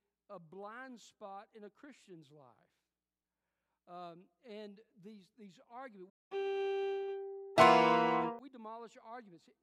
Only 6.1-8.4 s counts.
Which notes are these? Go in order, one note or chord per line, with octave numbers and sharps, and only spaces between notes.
G4
E3 A#3 F4 B4 E5 F#5 B5 C6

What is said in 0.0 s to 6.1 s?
a blind spot in a Christian's life. Um, and these, these arguments,